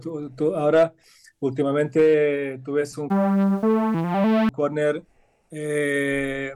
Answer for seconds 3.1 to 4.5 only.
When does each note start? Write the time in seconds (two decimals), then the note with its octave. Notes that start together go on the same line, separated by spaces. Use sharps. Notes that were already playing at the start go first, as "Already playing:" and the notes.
Already playing: G3
3.63 A3
3.94 E3
4.04 F3
4.14 G3
4.24 A3